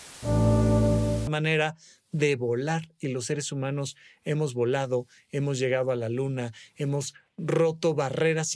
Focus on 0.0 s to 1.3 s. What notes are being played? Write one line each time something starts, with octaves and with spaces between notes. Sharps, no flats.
A1 D4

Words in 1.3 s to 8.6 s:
manera de volar y los seres humanos hemos volado, hemos llegado a la luna, hemos roto barreras